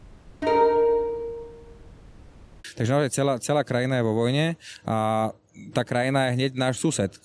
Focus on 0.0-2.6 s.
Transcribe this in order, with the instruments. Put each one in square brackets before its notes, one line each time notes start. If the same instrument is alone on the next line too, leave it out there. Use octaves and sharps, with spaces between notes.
[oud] D#4 A#4